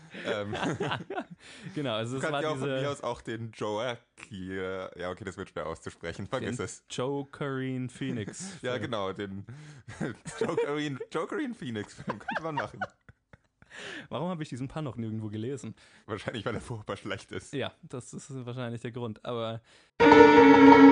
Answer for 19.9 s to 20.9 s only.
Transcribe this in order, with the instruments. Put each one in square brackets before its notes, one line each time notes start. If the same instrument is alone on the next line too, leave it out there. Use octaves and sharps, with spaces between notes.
[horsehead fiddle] D4 [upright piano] A#4
[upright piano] A4
A#4
[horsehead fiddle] C#4 [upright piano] A#4
[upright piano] A4
A#4
A4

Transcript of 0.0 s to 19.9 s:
Ähm, genau, also es kann war ja auch diese von mir aus auch den Joaquin, ja okay, das wird schwer auszusprechen, vergiss es. Jokerine Phoenix. Ja genau, den Jokerine, Jokerine Phoenix Film könnte man machen. Warum habe ich diesen Pan noch nirgendwo gelesen? Wahrscheinlich, weil er furchtbar schlecht ist. Ja, das ist wahrscheinlich der Grund. Aber